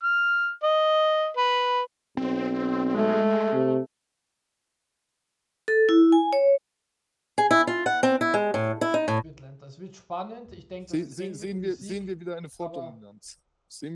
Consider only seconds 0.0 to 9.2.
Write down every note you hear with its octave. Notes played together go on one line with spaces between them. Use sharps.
F6
D#5
B4
B1 C4
G#3 A3
C3
A4
E4
G#5
C#5
G#4
E4
F4
F#5
C4
E4
G#3
A2
E4
D#4
A2